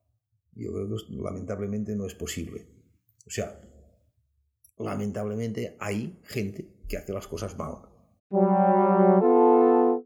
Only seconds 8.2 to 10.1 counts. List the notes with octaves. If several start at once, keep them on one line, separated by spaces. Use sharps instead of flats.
F#3 G3
B3 F4 A4